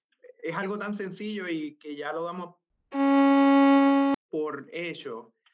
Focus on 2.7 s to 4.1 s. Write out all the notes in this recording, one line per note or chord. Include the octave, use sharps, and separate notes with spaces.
C#4